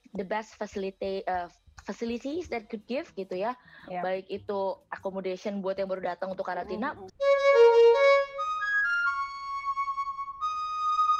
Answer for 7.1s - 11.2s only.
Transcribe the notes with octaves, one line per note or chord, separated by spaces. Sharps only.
C#5
C#5
A#4
A#4
C#5
D#6
G#6
F6
C#6
D#6